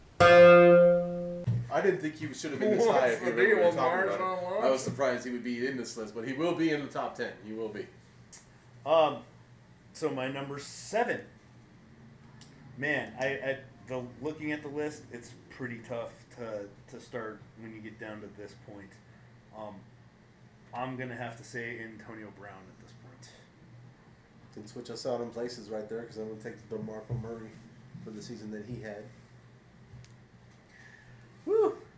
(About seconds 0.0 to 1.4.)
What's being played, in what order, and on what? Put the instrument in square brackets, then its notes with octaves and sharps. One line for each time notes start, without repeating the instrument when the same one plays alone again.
[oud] F3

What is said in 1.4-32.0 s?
I didn't think he should have been this What's high. If the you deal were with talking about it. Lynch? I was surprised he would be in this list, but he will be in the top ten. He will be. Um, so my number seven. Man, I, I the looking at the list, it's pretty tough to to start when you get down to this point. Um, I'm gonna have to say Antonio Brown at this point. Can switch us out in places right there because I'm going to take the DeMarco Murray for the season that he had. Woo!